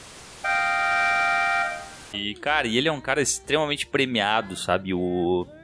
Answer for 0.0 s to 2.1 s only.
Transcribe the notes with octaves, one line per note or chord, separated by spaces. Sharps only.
D#5 F5 G5